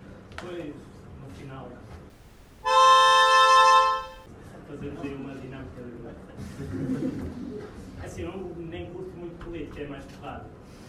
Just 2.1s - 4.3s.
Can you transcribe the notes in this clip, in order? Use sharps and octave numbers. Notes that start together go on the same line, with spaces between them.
A4 C5 A5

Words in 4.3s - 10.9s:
fazemos aí uma dinâmica de grupo. Assim, não, nem curto muito política, é mais